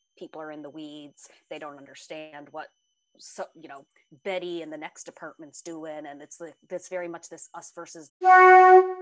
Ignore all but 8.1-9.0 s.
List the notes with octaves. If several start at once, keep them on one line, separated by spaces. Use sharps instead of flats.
F#4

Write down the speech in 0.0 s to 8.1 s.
people are in the weeds. They don't understand what so you know betty and the next department's doing and it's like this very much this us versus